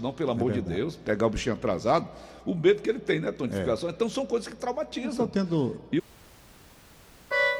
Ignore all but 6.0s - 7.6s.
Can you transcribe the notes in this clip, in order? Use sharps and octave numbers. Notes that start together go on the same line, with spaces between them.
B4 C#5 D5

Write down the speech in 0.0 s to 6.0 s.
não, pelo amor de verdade. Deus, pegar o bichinho atrasado, o medo que ele tem, né, tonificação. Então são coisas que traumatizam. tendo E